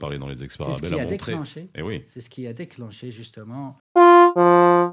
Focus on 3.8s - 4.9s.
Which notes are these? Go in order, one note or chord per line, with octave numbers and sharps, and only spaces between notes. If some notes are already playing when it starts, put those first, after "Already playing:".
F4
F3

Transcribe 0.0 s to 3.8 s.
parlé dans les experts C'est ce qui a montré. déclenché. Et oui. C'est ce qui a déclenché justement